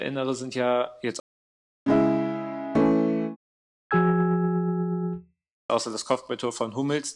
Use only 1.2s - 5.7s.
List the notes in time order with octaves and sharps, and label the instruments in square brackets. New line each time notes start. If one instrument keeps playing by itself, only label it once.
[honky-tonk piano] C#3 G#3 E4
E3 A3 C#4
[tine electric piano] F3 F#4 G#4 G#5 E6 G#6